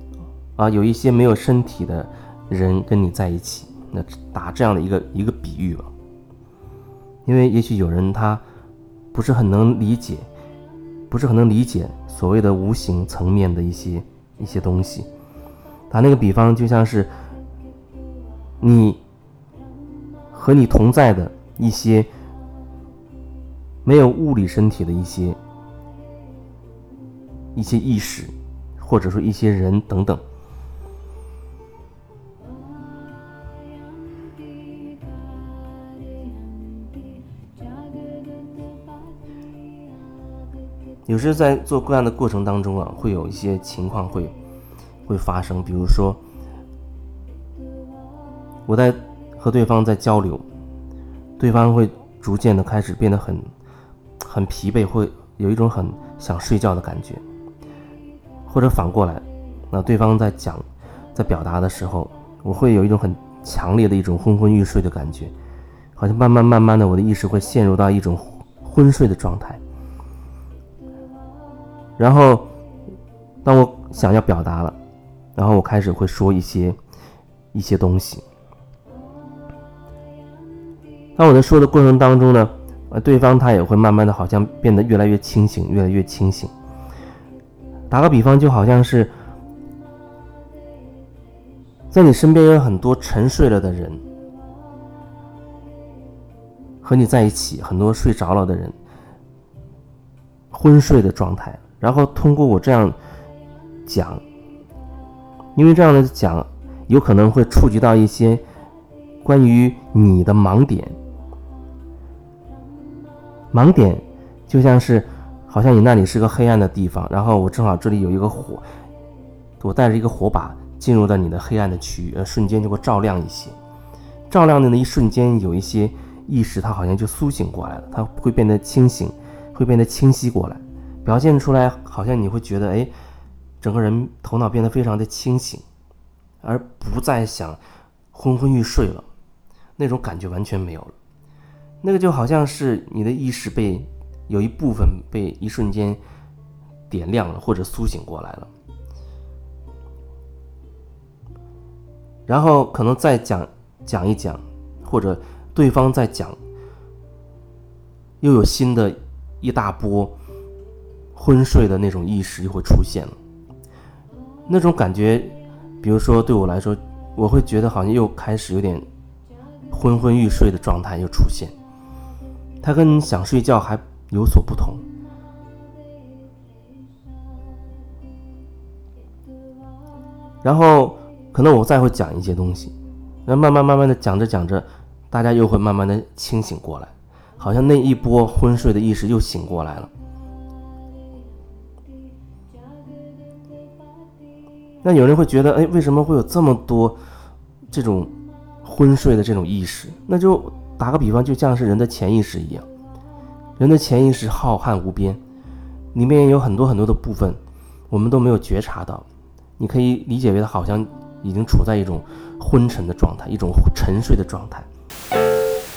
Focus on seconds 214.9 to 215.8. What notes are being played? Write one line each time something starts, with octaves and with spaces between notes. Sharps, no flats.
A4 C5 F#5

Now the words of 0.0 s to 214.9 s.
啊，有一些没有身体的人跟你在一起，那打这样的一个一个比喻吧。因为也许有人他不是很能理解，不是很能理解所谓的无形层面的一些。一些东西，打那个比方，就像是你和你同在的一些没有物理身体的一些一些意识，或者说一些人等等。有时在做个案的过程当中啊，会有一些情况会会发生，比如说我在和对方在交流，对方会逐渐的开始变得很很疲惫，会有一种很想睡觉的感觉，或者反过来，那对方在讲在表达的时候，我会有一种很强烈的一种昏昏欲睡的感觉，好像慢慢慢慢的我的意识会陷入到一种昏睡的状态。然后，当我想要表达了，然后我开始会说一些一些东西。当我在说的过程当中呢，呃，对方他也会慢慢的好像变得越来越清醒，越来越清醒。打个比方，就好像是在你身边有很多沉睡了的人，和你在一起，很多睡着了的人，昏睡的状态。然后通过我这样讲，因为这样的讲有可能会触及到一些关于你的盲点。盲点就像是好像你那里是个黑暗的地方，然后我正好这里有一个火，我带着一个火把进入到你的黑暗的区域，呃，瞬间就会照亮一些。照亮的那一瞬间，有一些意识它好像就苏醒过来了，它会变得清醒，会变得清晰过来。表现出来，好像你会觉得，哎，整个人头脑变得非常的清醒，而不再想昏昏欲睡了，那种感觉完全没有了。那个就好像是你的意识被有一部分被一瞬间点亮了，或者苏醒过来了。然后可能再讲讲一讲，或者对方在讲，又有新的一大波。昏睡的那种意识就会出现了，那种感觉，比如说对我来说，我会觉得好像又开始有点昏昏欲睡的状态又出现，它跟想睡觉还有所不同。然后可能我再会讲一些东西，那慢慢慢慢的讲着讲着，大家又会慢慢的清醒过来，好像那一波昏睡的意识又醒过来了。那有人会觉得，哎，为什么会有这么多这种昏睡的这种意识？那就打个比方，就像是人的潜意识一样，人的潜意识浩瀚无边，里面有很多很多的部分，我们都没有觉察到。你可以理解为它好像已经处在一种昏沉的状态，一种沉睡的状态。